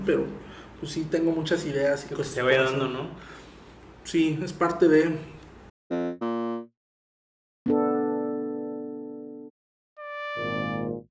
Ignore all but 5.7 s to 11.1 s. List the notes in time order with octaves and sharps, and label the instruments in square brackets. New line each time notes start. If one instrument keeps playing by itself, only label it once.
[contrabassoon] F2
A#2
[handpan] B3 D4 A4
[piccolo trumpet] D5
[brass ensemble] G#1 A#2